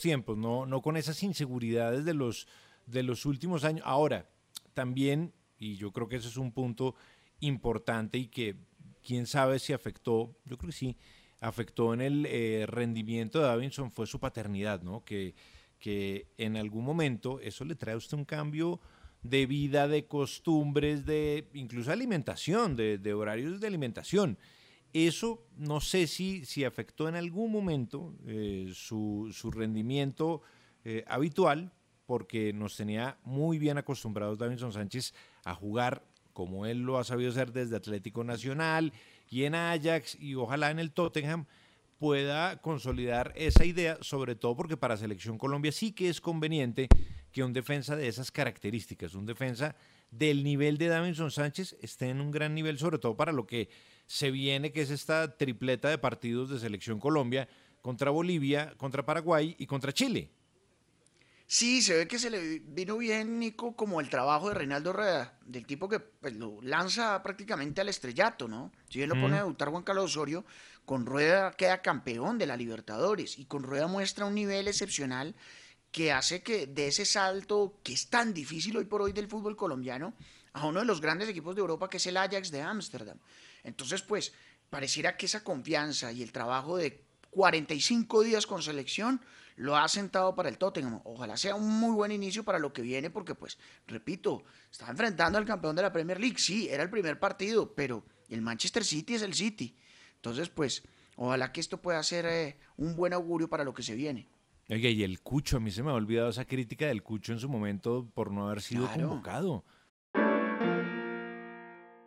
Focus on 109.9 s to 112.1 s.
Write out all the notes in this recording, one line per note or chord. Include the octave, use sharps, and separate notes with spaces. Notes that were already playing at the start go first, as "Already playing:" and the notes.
G3 A3 C#4 D4 E4 B4
F3 A#3